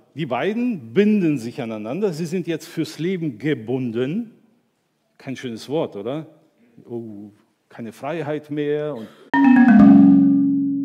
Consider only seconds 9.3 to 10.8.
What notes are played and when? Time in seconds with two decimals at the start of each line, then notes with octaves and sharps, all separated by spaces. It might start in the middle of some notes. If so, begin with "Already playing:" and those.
9.34 C#4
9.44 B3
9.56 A#3
9.68 G#3
9.79 F#3 C#4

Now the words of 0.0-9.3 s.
die beiden binden sich aneinander, sie sind jetzt fürs Leben gebunden kein schönes Wort, oder? Oh, keine Freiheit mehr und